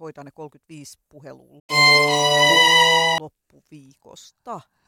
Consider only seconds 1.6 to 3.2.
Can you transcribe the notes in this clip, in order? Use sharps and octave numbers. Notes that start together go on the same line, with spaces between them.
D3 C6
B5
E3